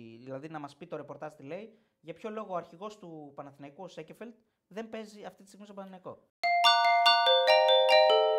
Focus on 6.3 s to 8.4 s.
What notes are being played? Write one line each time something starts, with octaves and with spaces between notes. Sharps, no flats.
F5
A#5 D6 F#6
F5
A#5 D6 F#6
C5
D#5 G5 A#5
C5
D#5 G5 A#5
A4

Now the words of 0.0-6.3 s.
Δηλαδή να μας πει το ρεπορτάζ τι λέει, για ποιο λόγο ο αρχηγός του Παναθηναϊκού, ο Σέκεφελτ, δεν παίζει αυτή τη στιγμή στον Παναθηναϊκό.